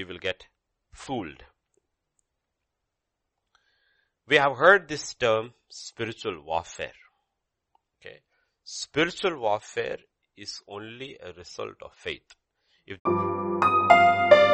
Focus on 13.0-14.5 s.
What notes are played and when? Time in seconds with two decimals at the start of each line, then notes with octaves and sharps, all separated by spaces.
13.05 G2 F3 D6
13.62 D#6
13.90 F5
14.31 D5